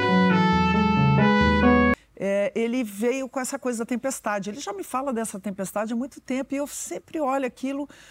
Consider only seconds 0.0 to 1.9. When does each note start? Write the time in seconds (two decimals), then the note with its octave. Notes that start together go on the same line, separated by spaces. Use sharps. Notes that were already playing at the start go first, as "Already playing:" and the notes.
Already playing: G#2 C#4 F#4 B4
0.09 F#3
0.30 E3 A4
0.52 E2
0.74 G#3 A4
0.97 C#3
1.18 G#3 B4
1.41 D#2
1.63 B3 C#5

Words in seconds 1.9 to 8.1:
é, ele veio com essa coisa da tempestade. Ele já me fala dessa tempestade há muito tempo e eu sempre olho aquilo